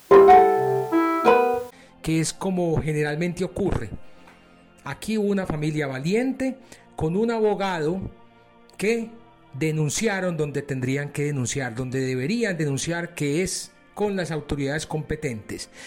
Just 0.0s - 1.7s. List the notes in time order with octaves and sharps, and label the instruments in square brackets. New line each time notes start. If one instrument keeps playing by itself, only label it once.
[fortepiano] G3 [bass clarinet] E4 [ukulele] F4 B5
[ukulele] A4 F#5
[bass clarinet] C3
E4
[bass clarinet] B3 [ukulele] A#4 B4 B5